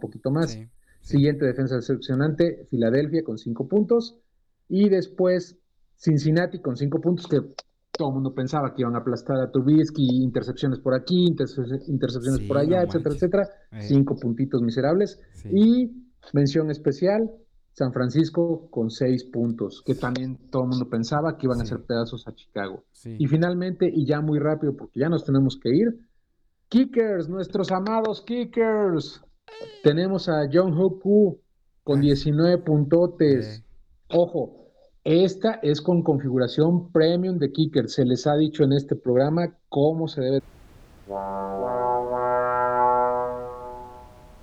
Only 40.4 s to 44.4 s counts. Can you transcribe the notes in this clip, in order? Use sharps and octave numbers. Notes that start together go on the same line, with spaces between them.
G2
B2
B2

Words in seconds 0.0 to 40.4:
poquito más. Sí, sí. Siguiente defensa decepcionante, Filadelfia con cinco puntos. Y después Cincinnati con cinco puntos, que todo el mundo pensaba que iban a aplastar a Trubisky, intercepciones por aquí, interce- intercepciones Sí, por allá, no etcétera, etcétera. Eh. Cinco puntitos miserables. Sí. Y mención especial, San Francisco con seis puntos, que también todo el mundo pensaba que iban a hacer pedazos a Chicago. Y finalmente, y ya muy rápido, porque ya nos tenemos que ir, Kickers, nuestros amados Kickers. Tenemos a John Hoku con 19 puntotes. Ojo, esta es con configuración premium de Kickers. Se les ha dicho en este programa cómo se debe